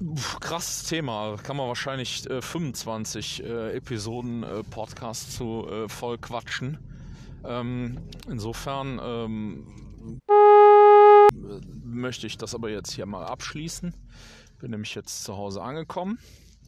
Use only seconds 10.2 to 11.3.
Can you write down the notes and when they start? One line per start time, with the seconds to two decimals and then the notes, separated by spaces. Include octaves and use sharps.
10.31 G#4